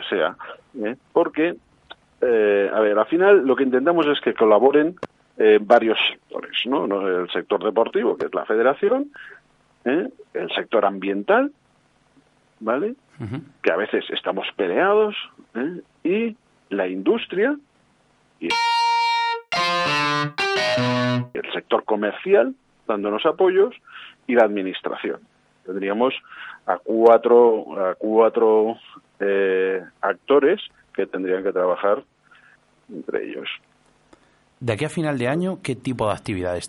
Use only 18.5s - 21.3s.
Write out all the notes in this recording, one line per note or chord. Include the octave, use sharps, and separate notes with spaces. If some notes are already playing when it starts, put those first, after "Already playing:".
A#4
C5 F5
D3
G4
D#5 F#5
B2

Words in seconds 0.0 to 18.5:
sea, ¿eh? porque eh, a ver, al final lo que intentamos es que colaboren eh, varios sectores, ¿no? El sector deportivo, que es la federación, ¿eh? el sector ambiental, ¿vale? Que a veces estamos peleados, ¿eh? y la industria y